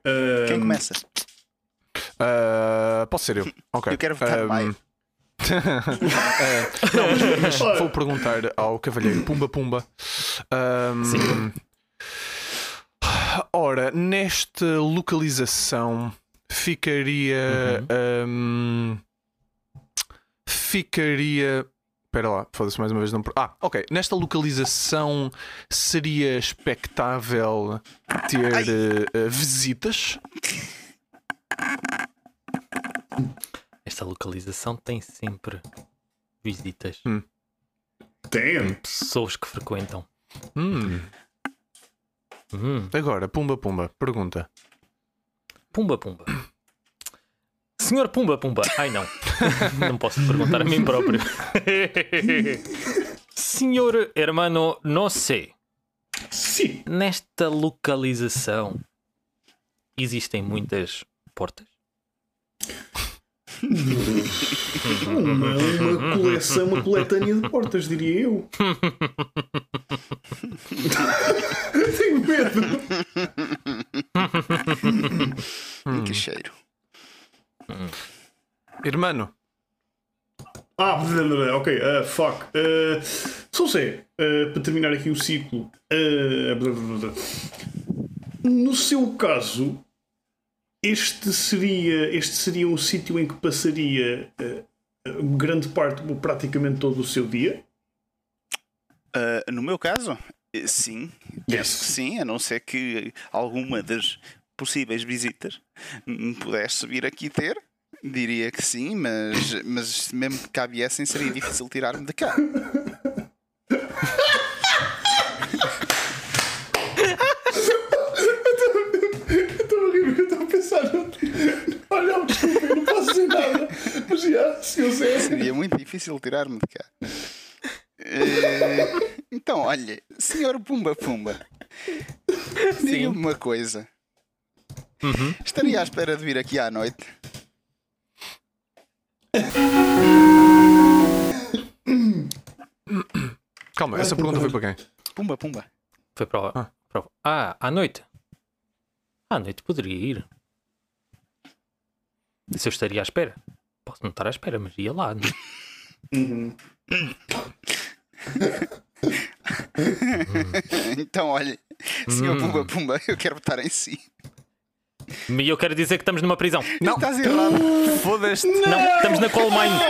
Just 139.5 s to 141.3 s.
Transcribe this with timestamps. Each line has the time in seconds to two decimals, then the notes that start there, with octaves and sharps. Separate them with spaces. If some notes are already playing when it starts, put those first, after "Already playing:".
139.54 B3 C#4
139.70 C#4
139.76 F#4
139.86 C#4
139.97 F#3 D#4
140.17 F#3
140.38 F#3
140.58 F#3
140.79 C#4
141.00 E3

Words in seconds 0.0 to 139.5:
ah, Quem começa? Ah, posso ser eu. Ok. Eu quero votar Ah, mais. eh, não, mas, mas vou perguntar ao cavalheiro Pumba Pumba. Ahm, Ora, nesta localização ficaria. ahm, ficaria. Espera lá, foda-se mais uma vez. Não... Ah, ok. Nesta localização seria expectável ter eh, visitas? Esta localização tem sempre visitas. Damn. Pessoas que frequentam. Hum. Hum. Agora, Pumba Pumba, pergunta. Pumba Pumba. Senhor Pumba Pumba. Ai não. não posso perguntar a mim próprio. Senhor hermano, não sei. Sim. Nesta localização existem muitas portas? Uma, uma coleção, uma coletânea de portas, diria eu. Tenho medo. Que cheiro. Irmão, Ah, ok, ah, fuck. Uh, só sei, ah, para terminar aqui o ciclo, blá. no seu caso, este seria, este seria um sítio em que passaria ah, grande parte, ou praticamente todo o seu dia? Ah, no meu caso, eh, sim. Yes. Penso que sim, a não ser que alguma das possíveis visitas me pudesse vir aqui ter. Diria que sim, mas, mas mesmo que cá viessem seria difícil tirar-me de cá. Estou a rir porque eu estou a pensar no... Olha, desculpa, eu não posso dizer nada. Se. Seria muito difícil tirar-me de cá. Eh, então, olha, senhor Pumba Pumba, diga-me uma coisa. Estaria à espera de vir aqui à noite?